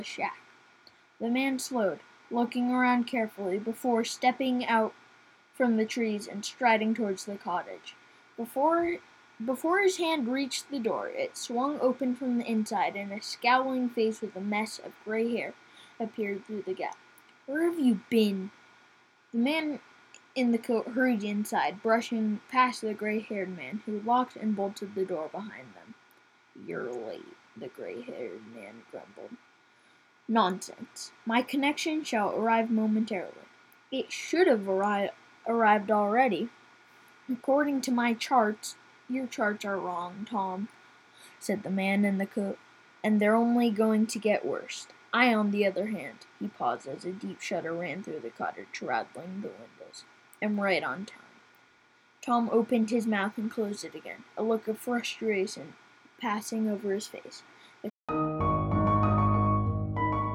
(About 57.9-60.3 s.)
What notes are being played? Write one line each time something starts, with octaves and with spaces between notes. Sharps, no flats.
D#3 D#6
G#1 C#6
G#2 C#6
C#6
G#1 D#6
C#6
D#3 C#6
G#1
D#3 B5
C#6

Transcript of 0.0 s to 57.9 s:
shack. The man slowed, looking around carefully before stepping out from the trees and striding towards the cottage. Before before his hand reached the door, it swung open from the inside, and a scowling face with a mess of gray hair appeared through the gap. Where have you been? The man in the coat hurried inside, brushing past the gray haired man, who locked and bolted the door behind them. You're late, the gray haired man grumbled. Nonsense. My connection shall arrive momentarily. It should have arri- arrived already. According to my charts, your charts are wrong, Tom, said the man in the coat, and they're only going to get worse. I, on the other hand, he paused as a deep shudder ran through the cottage, rattling the windows. am right on time. Tom opened his mouth and closed it again, a look of frustration passing over his face. The